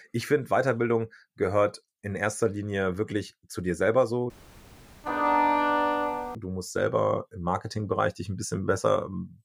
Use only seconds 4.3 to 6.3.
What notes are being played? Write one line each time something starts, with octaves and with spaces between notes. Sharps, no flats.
B3 D4 D#4 A#4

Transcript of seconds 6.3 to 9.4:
Du musst selber im Marketingbereich dich ein bisschen besser